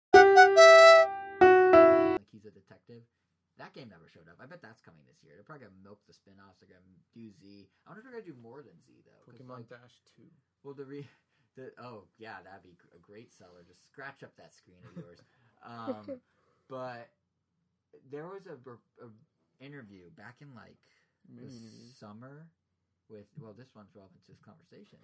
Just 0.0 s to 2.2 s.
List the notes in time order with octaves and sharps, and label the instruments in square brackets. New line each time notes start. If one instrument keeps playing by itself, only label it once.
[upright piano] G4 [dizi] F#5
[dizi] F#5
E5
[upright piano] F#4
E4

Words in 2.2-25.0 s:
Like he's a detective. That game never showed up. I bet that's coming this year. They're probably gonna milk the spin-offs. They're gonna do Z. I wonder if they're gonna do more than Z though. Pokemon like, Dash two. well, the re, the oh yeah, that'd be a great seller. Just scratch up that screen of yours. um, but there was a, a interview back in like the interviews. summer with well, this one's relevant to this conversation.